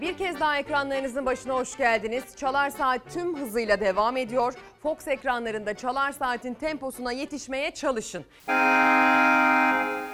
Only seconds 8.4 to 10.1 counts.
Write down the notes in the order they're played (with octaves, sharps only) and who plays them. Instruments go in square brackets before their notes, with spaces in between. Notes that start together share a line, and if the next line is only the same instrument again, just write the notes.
[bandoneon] C4 D#4 G#4 F5 G5 G#5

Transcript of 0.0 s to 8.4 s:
Bir kez daha ekranlarınızın başına hoş geldiniz. Çalar Saat tüm hızıyla devam ediyor. Fox ekranlarında Çalar Saat'in temposuna yetişmeye çalışın.